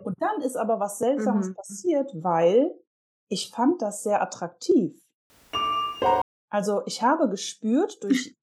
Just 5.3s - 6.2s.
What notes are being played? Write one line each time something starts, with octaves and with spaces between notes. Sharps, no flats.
D6 F7
C5 F#5 A#5